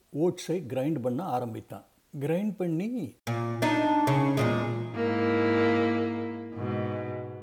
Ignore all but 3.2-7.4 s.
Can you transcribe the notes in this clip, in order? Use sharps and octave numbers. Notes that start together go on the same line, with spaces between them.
A#2
D4 D#4
C#3
E2 A#2 G#3
G#2 A#3 E4
G#2 B2